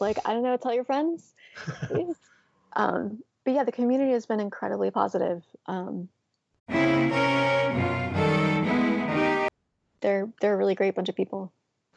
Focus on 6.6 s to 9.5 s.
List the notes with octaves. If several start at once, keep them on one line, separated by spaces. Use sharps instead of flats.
C#3 A#3 C4 E4
C3 C#4 A#4 C#5
F#2 B2 F4
F#2 D#3 F#3 G3 A4
G#3 A3 B3 E4
D#3 D#4 G4